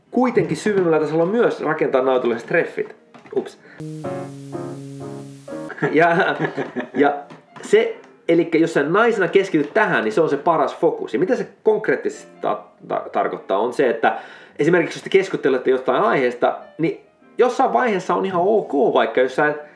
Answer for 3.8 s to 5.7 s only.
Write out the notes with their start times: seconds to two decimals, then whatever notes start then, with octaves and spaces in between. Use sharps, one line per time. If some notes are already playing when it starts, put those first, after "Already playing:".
Already playing: D#3
4.04 A#2 C#3 F#3 C#4
4.52 A#2 F3 C4 D#4
5.00 A#2 G#3 D#4
5.48 D#3 A#3 C#4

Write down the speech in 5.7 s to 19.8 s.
Ja, ja se, eli jos sä naisena keskityt tähän, niin se on se paras fokus. Ja mitä se konkreettisesti ta- ta- tarkoittaa on se, että esimerkiksi jos te keskustelette jostain aiheesta, niin jossain vaiheessa on ihan ok, vaikka jos sä